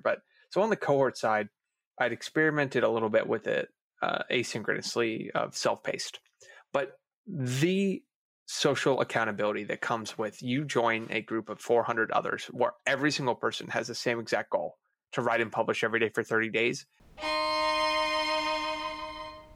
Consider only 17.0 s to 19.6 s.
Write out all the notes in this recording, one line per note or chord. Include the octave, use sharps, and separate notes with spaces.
D#4 C6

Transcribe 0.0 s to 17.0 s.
But so on the cohort side, I'd experimented a little bit with it uh, asynchronously of self-paced, but the social accountability that comes with you join a group of 400 others where every single person has the same exact goal to write and publish every day for 30 days.